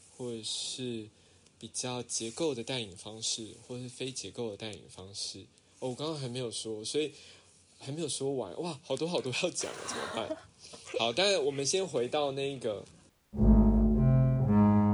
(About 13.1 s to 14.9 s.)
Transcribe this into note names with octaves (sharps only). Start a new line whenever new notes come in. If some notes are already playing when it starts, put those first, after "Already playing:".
G#1 D2
C3
G#2